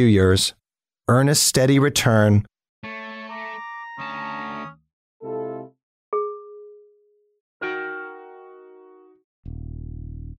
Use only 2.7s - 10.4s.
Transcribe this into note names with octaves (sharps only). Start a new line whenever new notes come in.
A3 C#5 A5
A#5 D6
D2 C#4 A5 D#6
C3 G#3 E4 F4 A4
G#4
D#4 F#4 A#4 G5
D#1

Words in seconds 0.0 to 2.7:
years, earn a steady return,